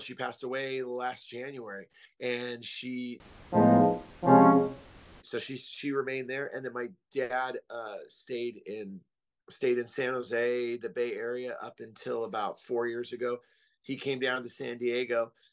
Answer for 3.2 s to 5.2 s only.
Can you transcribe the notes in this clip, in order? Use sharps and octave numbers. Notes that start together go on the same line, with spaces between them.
A2 F3 G#3 B3 D#4
C3 F3 G#3 C#4